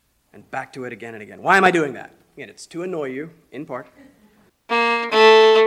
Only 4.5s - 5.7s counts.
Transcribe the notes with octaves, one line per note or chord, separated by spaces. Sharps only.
A#3
A3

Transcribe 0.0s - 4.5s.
and back to it again and again. Why am I doing that? Again, it's to annoy you, in part.